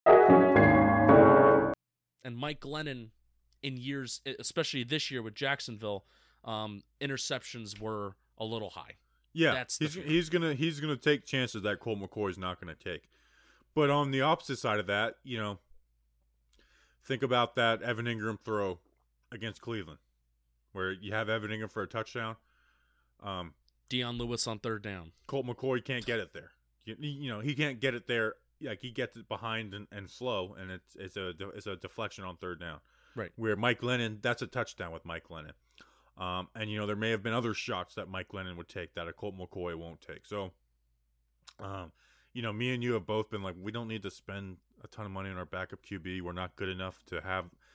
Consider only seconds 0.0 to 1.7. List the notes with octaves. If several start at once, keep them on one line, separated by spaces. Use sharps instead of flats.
F#4 G#4 A#4 D#5 E5
F#2 C#4
G#1 D#2 C#4 G#6 C7
G1 C2 C#3 A3 C#6